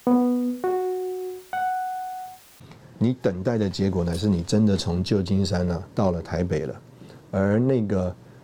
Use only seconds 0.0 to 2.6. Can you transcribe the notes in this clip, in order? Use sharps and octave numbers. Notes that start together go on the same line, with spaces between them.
B3
F#4
F#5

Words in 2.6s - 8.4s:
你等待的结果乃是你真的从旧金山呢到了台北了，而那个